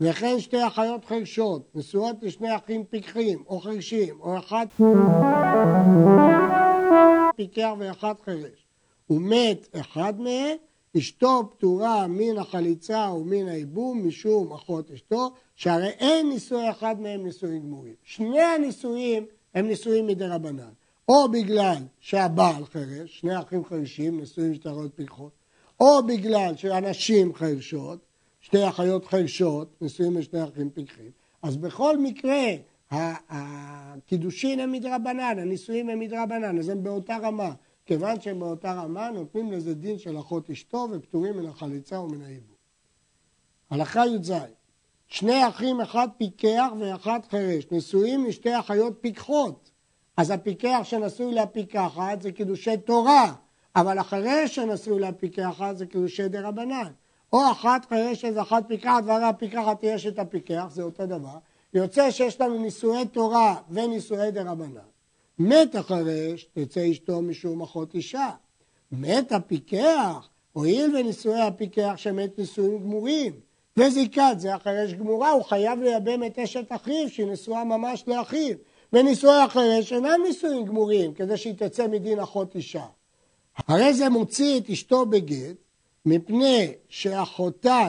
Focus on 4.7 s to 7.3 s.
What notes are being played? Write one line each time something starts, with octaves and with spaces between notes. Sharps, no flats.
A3
G3
E3
C#4
D4
F#4
A3
E3
F#3
F#3
E3
G3
D4
E4
F#4
F#4
E4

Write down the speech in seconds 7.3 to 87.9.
פיקח ואחת חרש, ומת אחד מהם, אשתו פטורה מן החליצה ומן הייבום משום אחות אשתו, שהרי אין נישואי אחד מהם נישואים גמורים. שני הנישואים הם נישואים מדי רבנן. או בגלל שהבעל חירש, שני אחים חירשים, נשואים אחיות פיקחות, או בגלל שאנשים חירשות, שתי אחיות חירשות, נשואים לשני אחים פיקחים. אז בכל מקרה, הקידושין הם מדרבנן, הנישואים הם מדרבנן, אז הם באותה רמה. כיוון שהם באותה רמה, נותנים לזה דין של אחות אשתו ופטורים מן החליצה ומן העיבור. הלכה י"ז שני אחים, אחד פיקח ואחד חירש, נשואים לשתי אחיות פיקחות. אז הפיקח שנשוי לפיקחת זה קידושי תורה, אבל החירש שנשוי לפיקחת זה קידושי דרבנן. או אחת חירשת ואחת פיקחת, והרי הפיקחת יש את הפיקח, זה אותו דבר. יוצא שיש לנו נישואי תורה ונישואי דרבנן. מת החירש, תצא אשתו משום אחות אישה. מת הפיקח, הואיל ונישואי הפיקח שמת נישואים גמורים, וזיקת זה החירש גמורה, הוא חייב לייבם את אשת אחיו, שהיא נשואה ממש לאחיו. ונישואי החירש אינם נישואים גמורים, כדי שהיא תצא מדין אחות אישה. הרי זה מוציא את אשתו בגט, מפני שאחותה